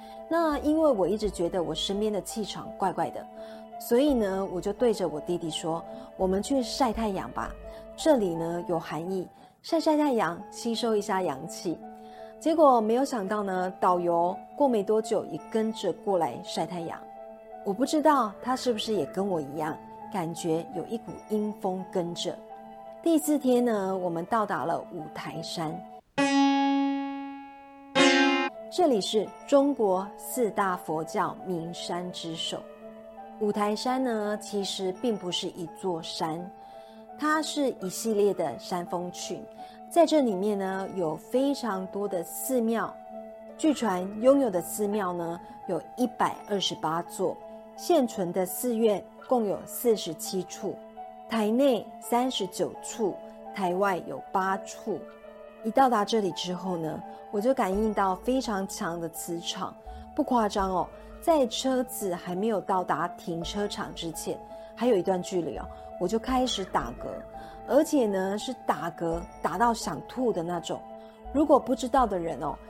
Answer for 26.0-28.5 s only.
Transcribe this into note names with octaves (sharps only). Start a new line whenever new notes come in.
C#4
C4 C#4 F4